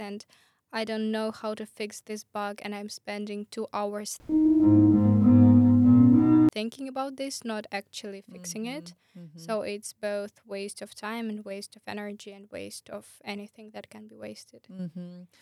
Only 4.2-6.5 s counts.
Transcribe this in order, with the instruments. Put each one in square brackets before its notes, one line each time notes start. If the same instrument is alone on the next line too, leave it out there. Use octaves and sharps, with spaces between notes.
[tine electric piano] D#4
E4
[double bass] G#2 [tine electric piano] D#4
[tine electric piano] A#3
[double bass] G#2 [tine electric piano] G#3
[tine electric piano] A#3
[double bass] G#2 [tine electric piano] B3
[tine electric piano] B3
[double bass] A#2 [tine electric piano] B3
[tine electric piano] C#4
[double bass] B2 [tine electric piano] D#4
[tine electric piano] D#4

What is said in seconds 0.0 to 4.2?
and I don't know how to fix this bug, and I'm spending two hours